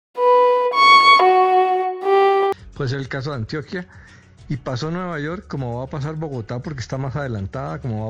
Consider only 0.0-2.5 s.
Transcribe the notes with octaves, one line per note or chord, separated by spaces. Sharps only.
B4
C#6
F#4
G4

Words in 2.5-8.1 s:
puede ser el caso de Antioquia. Y pasó Nueva York como va a pasar Bogotá porque está más adelantada, como va